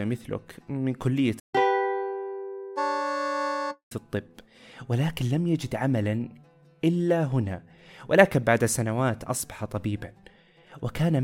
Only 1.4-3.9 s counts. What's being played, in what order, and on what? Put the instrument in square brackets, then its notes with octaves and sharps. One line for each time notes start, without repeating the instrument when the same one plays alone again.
[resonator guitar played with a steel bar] G4 B4
[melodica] D4 C#5 A5